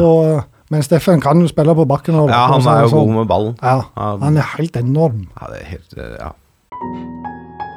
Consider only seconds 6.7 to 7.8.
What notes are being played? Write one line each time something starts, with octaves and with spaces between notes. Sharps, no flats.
B5
E2 B2 F#3 A#5
G#5
G#5